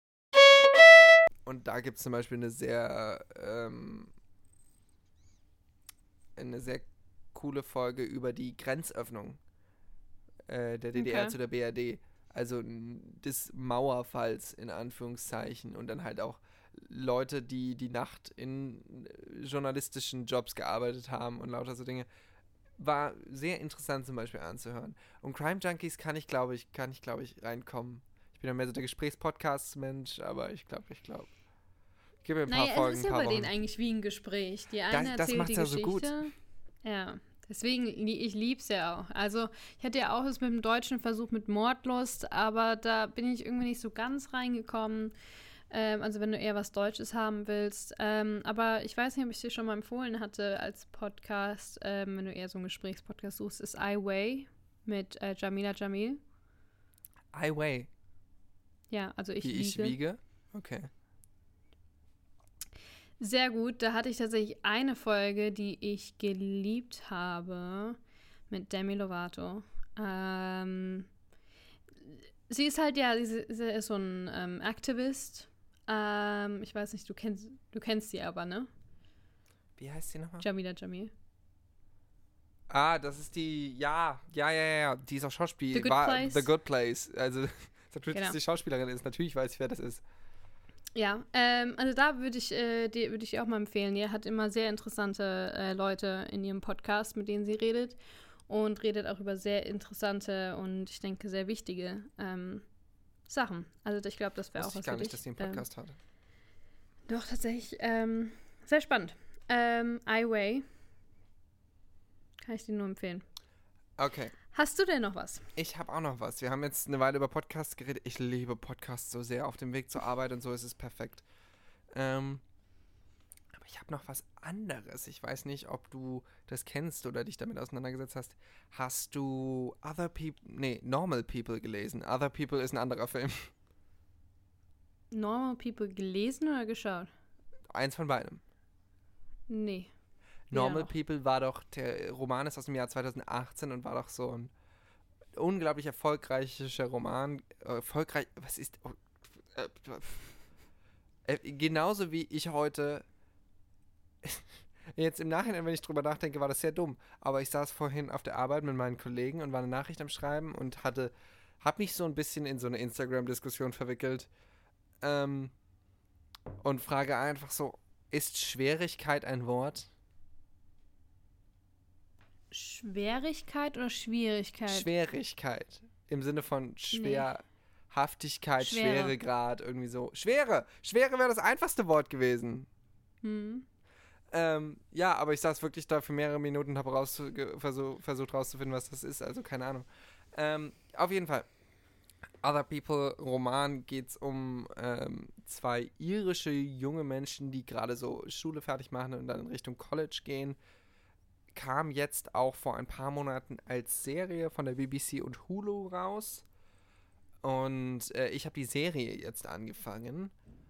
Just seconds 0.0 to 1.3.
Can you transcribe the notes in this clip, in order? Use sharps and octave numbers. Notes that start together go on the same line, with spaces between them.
C#5
E5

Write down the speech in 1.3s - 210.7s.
und da gibt es zum Beispiel eine sehr, ähm, eine sehr coole Folge über die Grenzöffnung äh, der DDR okay. zu der BRD. Also des Mauerfalls in Anführungszeichen und dann halt auch Leute, die die Nacht in äh, journalistischen Jobs gearbeitet haben und lauter so Dinge war sehr interessant zum Beispiel anzuhören. Und Crime Junkies kann ich, glaube ich, kann ich, glaube ich, reinkommen. Ich bin ja mehr so der Gesprächspodcast-Mensch, aber ich glaube, ich glaube. Gib mir ein paar naja, Folgen. Es ist ja bei denen eigentlich wie ein Gespräch. Die eine das, erzählt das die ja Geschichte. So gut. Ja. Deswegen, ich liebe es ja auch. Also, ich hatte ja auch es mit dem deutschen Versuch mit Mordlust, aber da bin ich irgendwie nicht so ganz reingekommen. Ähm, also wenn du eher was Deutsches haben willst. Ähm, aber ich weiß nicht, ob ich dir schon mal empfohlen hatte als Podcast, ähm, wenn du eher so einen Gesprächspodcast suchst, ist I Way mit äh, Jamila Jamil. I Way. Ja, also ich Wie wiege. ich wiege? Okay. Sehr gut. Da hatte ich tatsächlich eine Folge, die ich geliebt habe mit Demi Lovato. Ähm, sie ist halt ja, sie ist so ein ähm, Aktivist ähm, ich weiß nicht, du kennst, du kennst sie aber, ne? Wie heißt sie nochmal? Jamila Jamil. Ah, das ist die, ja, ja, ja, ja, die ist auch Schauspielerin. The Good war, Place. The Good Place. Also, natürlich, genau. die Schauspielerin ist. Natürlich weiß ich, wer das ist. Ja, ähm, also da würde ich, äh, die, würd ich auch mal empfehlen. Ihr hat immer sehr interessante äh, Leute in ihrem Podcast, mit denen sie redet. Und redet auch über sehr interessante und ich denke sehr wichtige ähm, Sachen. Also ich glaube, das wäre auch was ich gar nicht, dich. dass sie einen Podcast ähm, hatte. Doch, tatsächlich. Ähm, sehr spannend. Ähm, iWay. Kann ich dir nur empfehlen. Okay. Hast du denn noch was? Ich habe auch noch was. Wir haben jetzt eine Weile über Podcasts geredet. Ich liebe Podcasts so sehr. Auf dem Weg zur Arbeit und so ist es perfekt. Ähm, ich habe noch was anderes. Ich weiß nicht, ob du das kennst oder dich damit auseinandergesetzt hast. Hast du Other People, nee, Normal People gelesen? Other People ist ein anderer Film. Normal People gelesen oder geschaut? Eins von beidem. Nee. Normal People war doch, der Roman ist aus dem Jahr 2018 und war doch so ein unglaublich erfolgreicher Roman. Erfolgreich, was ist. Oh, äh, äh, genauso wie ich heute Jetzt im Nachhinein, wenn ich drüber nachdenke, war das sehr dumm. Aber ich saß vorhin auf der Arbeit mit meinen Kollegen und war eine Nachricht am Schreiben und hatte, hab mich so ein bisschen in so eine Instagram-Diskussion verwickelt. Ähm, und frage einfach so: Ist Schwierigkeit ein Wort? Schwierigkeit oder Schwierigkeit? Schwierigkeit. Im Sinne von Schwerhaftigkeit, nee. Schweregrad, irgendwie so. Schwere! Schwere wäre das einfachste Wort gewesen. Hm. Ähm, ja, aber ich saß wirklich da für mehrere Minuten und habe versuch, versucht rauszufinden, was das ist. Also keine Ahnung. Ähm, auf jeden Fall. Other People Roman geht es um ähm, zwei irische junge Menschen, die gerade so Schule fertig machen und dann in Richtung College gehen. Kam jetzt auch vor ein paar Monaten als Serie von der BBC und Hulu raus. Und äh, ich habe die Serie jetzt angefangen.